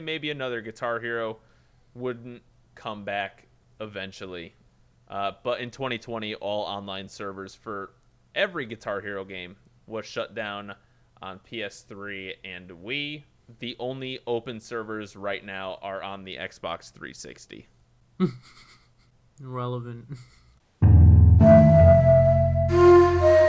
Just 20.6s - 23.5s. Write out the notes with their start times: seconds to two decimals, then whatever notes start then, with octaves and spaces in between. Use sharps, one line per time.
20.82 E2 G#2 D3
21.41 F2 D#3 A3 E5
21.79 F1
22.70 F4
23.21 D#5